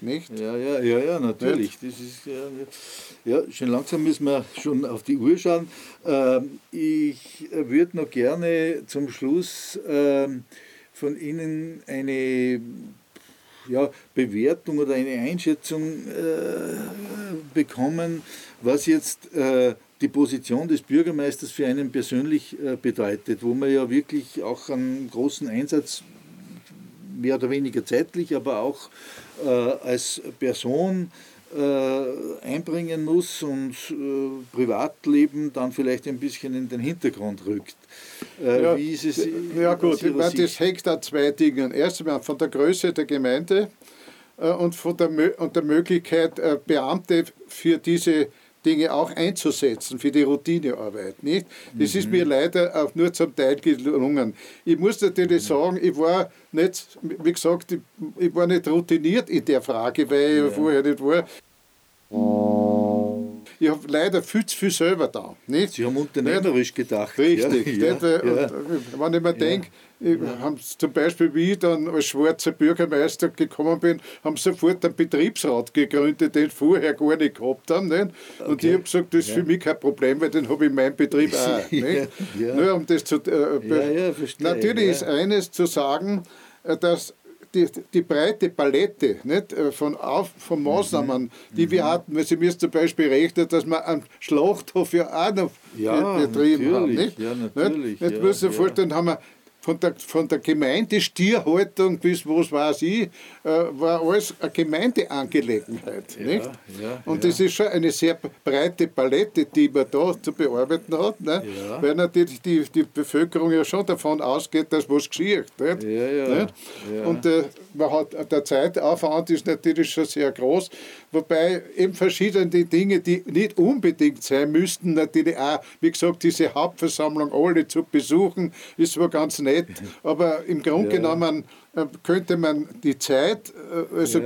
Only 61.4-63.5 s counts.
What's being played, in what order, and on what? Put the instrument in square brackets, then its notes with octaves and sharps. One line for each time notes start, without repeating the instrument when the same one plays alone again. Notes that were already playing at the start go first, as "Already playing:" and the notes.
[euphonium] G#2 [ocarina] A#3